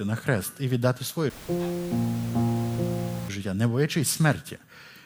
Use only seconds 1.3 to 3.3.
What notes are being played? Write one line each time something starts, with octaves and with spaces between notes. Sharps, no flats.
F3
A#2
A#2
F3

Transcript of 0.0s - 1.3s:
на хрест і віддати своє